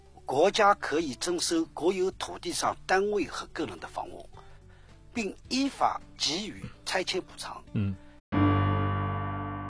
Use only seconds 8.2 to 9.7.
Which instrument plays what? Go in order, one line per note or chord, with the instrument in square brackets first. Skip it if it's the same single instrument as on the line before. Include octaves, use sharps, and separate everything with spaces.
[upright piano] G1 G2 D3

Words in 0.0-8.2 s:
国家可以征收国有土地上单位和个人的房屋，并依法给予拆迁补偿，嗯，